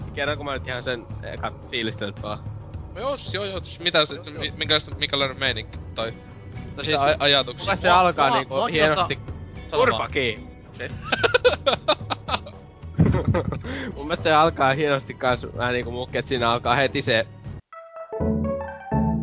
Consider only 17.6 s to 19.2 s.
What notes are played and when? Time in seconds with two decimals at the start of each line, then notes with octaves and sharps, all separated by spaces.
17.73 E5
17.96 E5
18.13 A4
18.20 E2 D3 F#3 A3 B4
18.44 C#5
18.61 A5
18.68 G5
18.80 G5
18.92 D2 C#3 E3 A3 A5